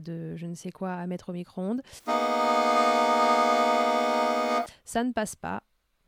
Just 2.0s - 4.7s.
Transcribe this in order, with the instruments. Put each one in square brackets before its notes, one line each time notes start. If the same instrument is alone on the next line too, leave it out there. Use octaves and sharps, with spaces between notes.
[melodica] A#3 B3 D#4 G#4